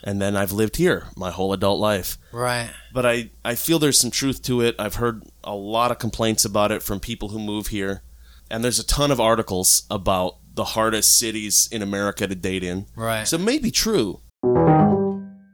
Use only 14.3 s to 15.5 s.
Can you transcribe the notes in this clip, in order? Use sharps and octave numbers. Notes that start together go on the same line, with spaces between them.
B2
E2
D#3
G#2
G3